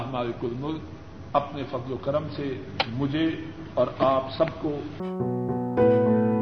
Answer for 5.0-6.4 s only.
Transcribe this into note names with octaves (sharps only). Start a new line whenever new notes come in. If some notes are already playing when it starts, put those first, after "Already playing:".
Already playing: F#3
B2
B2
A2 B3 B4
A3